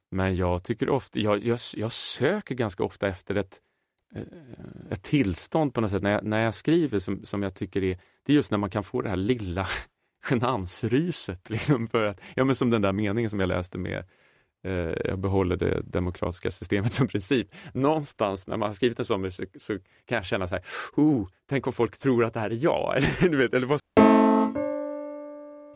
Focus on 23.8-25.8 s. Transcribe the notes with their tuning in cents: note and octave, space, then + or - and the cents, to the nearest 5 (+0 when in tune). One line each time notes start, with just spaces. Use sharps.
A3 +0 C4 +30 D#4 +45
D4 +0 C5 +40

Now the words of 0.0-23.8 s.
Men jag tycker ofta, jag, jag, jag söker ganska ofta efter ett, ett tillstånd på något sätt när jag, när jag skriver som, som jag tycker är, det är just när man kan få det här lilla genansryset. Liksom för att, ja, men som den där meningen som jag läste med eh, jag behåller det demokratiska systemet som princip. Någonstans när man har skrivit en sån musik så kan jag känna så här, oh, tänk om folk tror att det här är jag, eller, du vet, eller vad